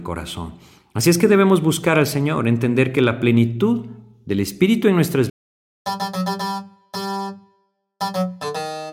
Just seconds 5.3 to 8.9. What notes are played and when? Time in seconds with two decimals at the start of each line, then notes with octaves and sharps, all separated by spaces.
5.86 G3
6.00 G3
6.14 F#3
6.26 G3
6.40 G3
6.94 G3
8.01 G3
8.14 F#3
8.41 D3
8.55 D#3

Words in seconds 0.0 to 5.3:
corazón. Así es que debemos buscar al Señor, entender que la plenitud del Espíritu en nuestras